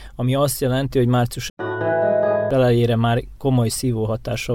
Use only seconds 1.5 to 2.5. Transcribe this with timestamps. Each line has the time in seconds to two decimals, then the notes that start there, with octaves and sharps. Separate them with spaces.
1.59 A2 F#4
1.81 E3
2.02 G#3
2.23 A2 G#4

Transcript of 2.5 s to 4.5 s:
elejére már komoly szívóhatással